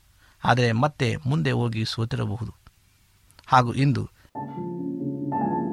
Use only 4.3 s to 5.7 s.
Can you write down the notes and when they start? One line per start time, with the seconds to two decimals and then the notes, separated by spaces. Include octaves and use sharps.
4.35 C#3 A5
4.56 F3
4.78 C#4
5.00 C#3
5.21 C#3
5.32 A5
5.41 F3 G#5
5.50 A5